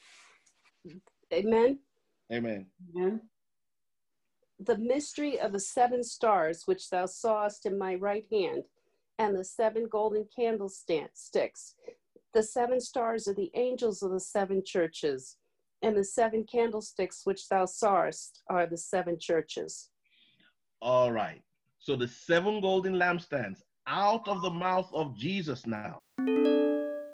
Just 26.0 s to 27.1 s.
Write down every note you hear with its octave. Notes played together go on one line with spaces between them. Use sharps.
C4
A4
D4
D5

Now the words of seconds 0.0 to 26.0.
Amen. Amen. Amen. the mystery of the seven stars which thou sawest in my right hand, and the seven golden candlesticks. The seven stars are the angels of the seven churches, and the seven candlesticks which thou sawest are the seven churches. All right. So the seven golden lampstands out of the mouth of Jesus now.